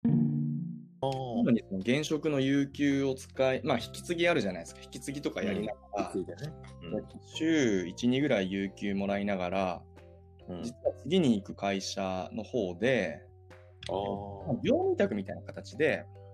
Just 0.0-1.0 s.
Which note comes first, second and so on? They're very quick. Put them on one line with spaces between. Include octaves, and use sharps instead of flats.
A#3 D3 F3